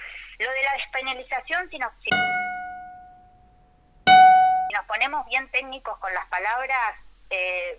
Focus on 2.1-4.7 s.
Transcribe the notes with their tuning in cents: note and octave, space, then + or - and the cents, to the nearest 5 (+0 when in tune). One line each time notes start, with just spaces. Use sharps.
F#5 -25
F#5 +15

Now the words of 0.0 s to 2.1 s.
Lo de la españolización, si nos, si